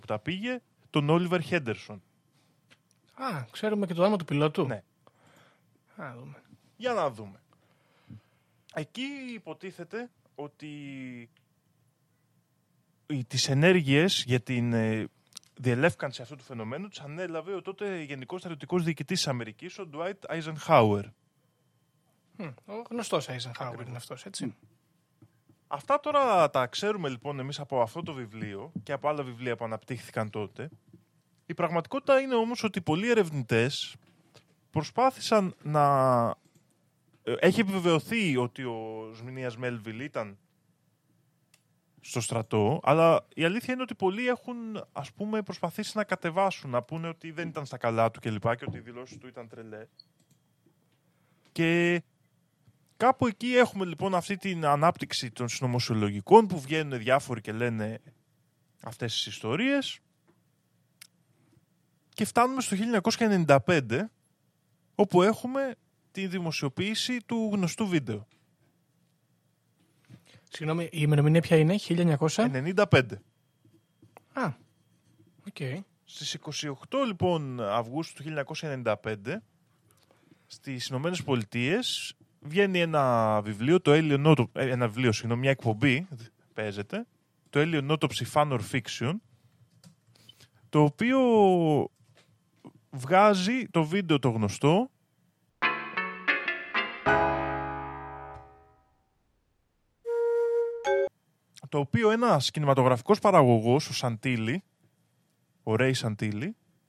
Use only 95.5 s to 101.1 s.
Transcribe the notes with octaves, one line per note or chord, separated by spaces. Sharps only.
D3 A3 E4 F4 G#4 B4
F#3 A4
C#4 D4 F4 F#4 G#4 C5
F4 E5
G#3 A#3 E4 G4 C5 F5
C#2 E4 G#4 F#6
A#4
G4 C#5 G#5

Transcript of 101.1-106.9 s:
το οποίο ένας κινηματογραφικός παραγωγός, ο Σαντίλη, ο Ρέι Σαντίλη,